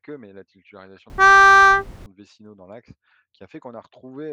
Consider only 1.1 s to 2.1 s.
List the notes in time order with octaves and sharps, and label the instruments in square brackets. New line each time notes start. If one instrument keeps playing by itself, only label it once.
[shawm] G4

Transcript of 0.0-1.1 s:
que, mais la titularisation